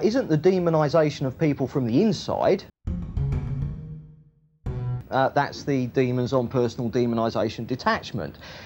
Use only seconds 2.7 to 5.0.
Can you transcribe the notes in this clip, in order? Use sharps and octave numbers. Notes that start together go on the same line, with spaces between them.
F3
D#3
C#3
B2
C#3
D#3
B2